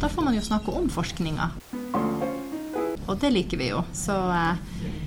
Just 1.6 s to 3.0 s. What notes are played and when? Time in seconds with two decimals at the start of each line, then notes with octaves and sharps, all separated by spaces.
1.73 B3
1.94 D2 D3 F3 C#4 F5 C6
2.21 C#4 F4 C5
2.52 D#4
2.73 E4 G#4 B4